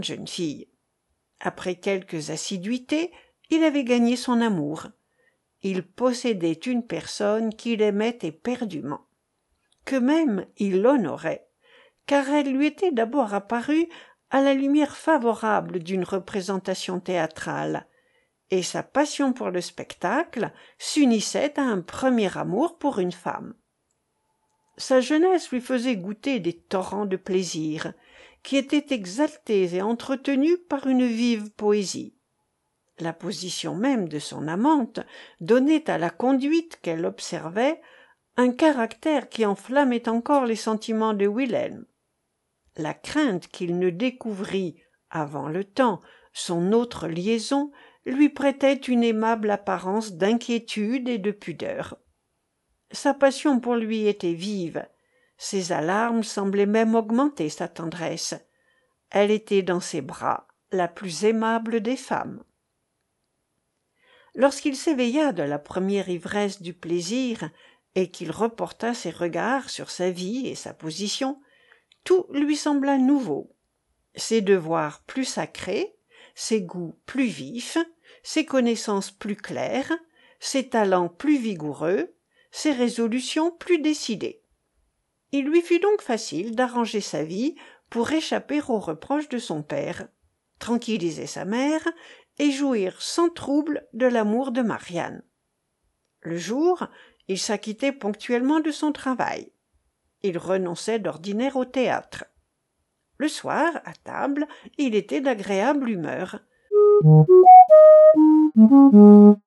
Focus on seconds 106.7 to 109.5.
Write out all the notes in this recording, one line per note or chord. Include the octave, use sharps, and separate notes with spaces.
G#4
D#3
F#4
F#5
D#5
D#4
A3
C#4
G#3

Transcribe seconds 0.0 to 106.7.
jeune fille après quelques assiduités il avait gagné son amour il possédait une personne qu'il aimait éperdument que même il l'honorait car elle lui était d'abord apparue à la lumière favorable d'une représentation théâtrale. Et sa passion pour le spectacle s'unissait à un premier amour pour une femme. Sa jeunesse lui faisait goûter des torrents de plaisir qui étaient exaltés et entretenus par une vive poésie. La position même de son amante donnait à la conduite qu'elle observait un caractère qui enflammait encore les sentiments de wilhelm la crainte qu'il ne découvrît avant le temps son autre liaison lui prêtait une aimable apparence d'inquiétude et de pudeur. Sa passion pour lui était vive. Ses alarmes semblaient même augmenter sa tendresse. Elle était dans ses bras la plus aimable des femmes. Lorsqu'il s'éveilla de la première ivresse du plaisir et qu'il reporta ses regards sur sa vie et sa position tout lui sembla nouveau. Ses devoirs plus sacrés ses goûts plus vifs ses connaissances plus claires ses talents plus vigoureux ses résolutions plus décidées. Il lui fut donc facile d'arranger sa vie pour échapper aux reproches de son père tranquilliser sa mère et jouir sans trouble de l'amour de marianne. Le jour il s'acquittait ponctuellement de son travail il renonçait d'ordinaire au théâtre. Le soir à table il était d'agréable humeur.